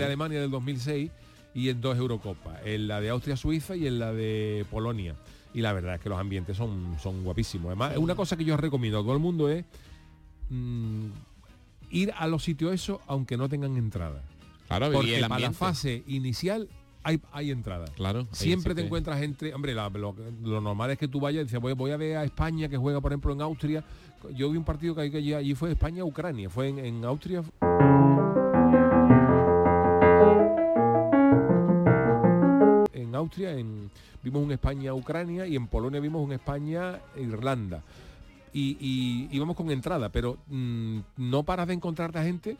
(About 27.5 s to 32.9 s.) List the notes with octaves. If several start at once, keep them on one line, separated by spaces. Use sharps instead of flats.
F2
C#3
E3
G3
C4
E2
C4
E2
C3
F2
F2
F2
F2
F2
G#3
E4
E4
A#2
E4
C#4
C2
F3
F3
C2
A#2
F3
C#4
G#3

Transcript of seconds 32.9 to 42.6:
en Austria, en, vimos un España-Ucrania y en Polonia vimos un España-Irlanda. Y, y íbamos con entrada, pero mm, no paras de encontrarte a gente.